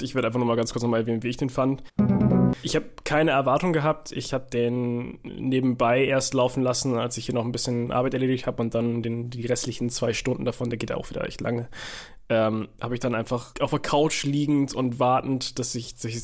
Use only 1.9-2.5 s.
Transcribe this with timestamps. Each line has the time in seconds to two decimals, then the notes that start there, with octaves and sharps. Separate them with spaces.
1.99 B2 G#3
2.09 G3
2.15 C2
2.20 G#3
2.30 F#3 B3